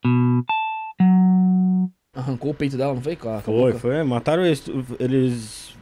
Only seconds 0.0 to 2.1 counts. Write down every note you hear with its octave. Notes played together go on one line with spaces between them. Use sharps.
B2
A5
F#3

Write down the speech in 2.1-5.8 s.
arrancou o peito dela, não foi? Com a- com Foi, foi. Mataram eles. Eles